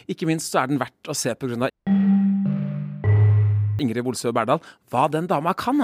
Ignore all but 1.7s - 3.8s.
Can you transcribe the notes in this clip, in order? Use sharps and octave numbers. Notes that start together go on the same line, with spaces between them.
G3
D3
G#2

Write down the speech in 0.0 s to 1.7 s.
Ikke minst så er den verdt å se pga.